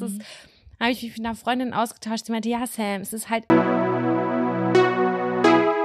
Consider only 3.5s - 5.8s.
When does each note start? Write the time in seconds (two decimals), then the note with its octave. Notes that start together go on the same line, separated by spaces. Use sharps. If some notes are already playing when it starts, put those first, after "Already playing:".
Already playing: B2 F#3 B3 E4
4.75 F#4
5.44 E4 G#4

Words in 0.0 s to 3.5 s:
Mhm. Es habe ich mich mit einer Freundin ausgetauscht, die meinte, ja, Sam, es ist halt